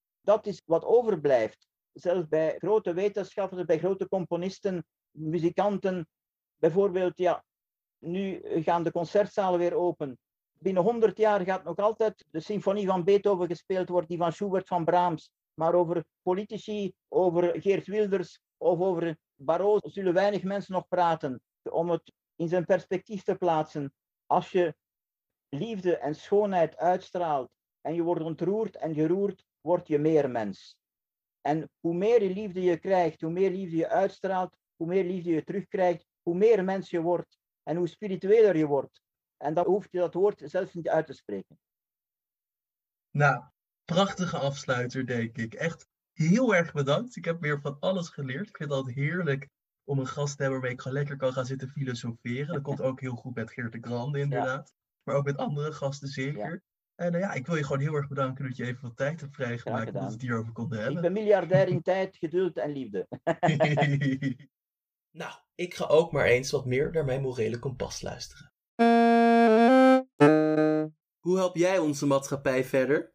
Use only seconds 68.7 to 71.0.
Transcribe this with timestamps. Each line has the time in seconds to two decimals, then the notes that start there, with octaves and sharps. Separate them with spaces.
68.79 A#3
69.48 A3
69.58 A#3
69.69 C4
70.20 D3
70.27 D#3
70.57 D#3